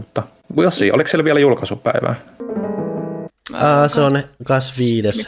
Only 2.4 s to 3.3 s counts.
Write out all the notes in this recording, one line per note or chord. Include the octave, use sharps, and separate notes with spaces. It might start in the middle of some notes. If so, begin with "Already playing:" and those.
Already playing: A#3 C4
A3
G3
G#3
E3
E3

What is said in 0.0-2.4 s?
Mutta Jussi, oliko siellä vielä julkaisupäivää?